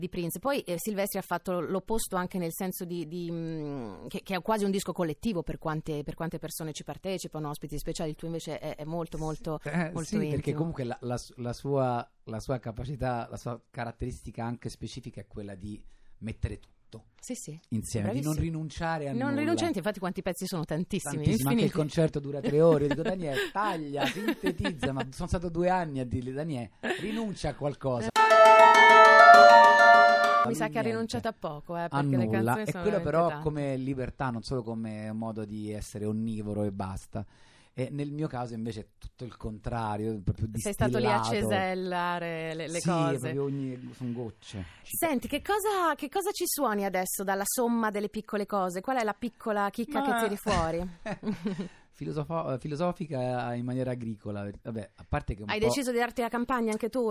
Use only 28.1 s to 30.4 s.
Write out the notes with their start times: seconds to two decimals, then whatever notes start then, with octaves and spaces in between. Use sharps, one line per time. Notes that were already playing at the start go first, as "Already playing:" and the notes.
28.16 A4
28.30 E5
28.45 A4
28.59 A#5
28.74 A4
28.89 E5
29.05 D5
29.19 F5
29.34 D5
29.49 A#5
29.64 D5
29.79 F5
29.94 D5
30.09 F5
30.24 D6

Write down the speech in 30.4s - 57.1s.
Eh, mi sa che ha rinunciato a poco, eh, a nulla. E quello però tante. come libertà, non solo come modo di essere onnivoro e basta. E nel mio caso invece è tutto il contrario, proprio Sei stato lì a distillato. cesellare le, le sì, cose. ogni, sono gocce. Senti, che cosa, che cosa ci suoni adesso dalla somma delle piccole cose? Qual è la piccola chicca Ma- che tiri fuori? Filosofo- filosofica in maniera agricola. Vabbè, a parte che Hai deciso di darti la campagna anche tu?